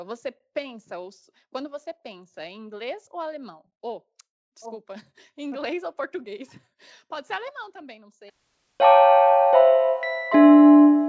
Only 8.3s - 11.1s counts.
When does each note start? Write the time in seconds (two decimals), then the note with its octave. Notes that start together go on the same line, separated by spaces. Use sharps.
8.80 C#5 F5 G5 A5 A#5 D6
9.53 C5 E5 B5
10.03 B6
10.31 D4 G#4 E5 C6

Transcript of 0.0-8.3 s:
Você pensa, ou, quando você pensa em inglês ou alemão? Ou, desculpa, oh. inglês ou português? Pode ser alemão também, não sei.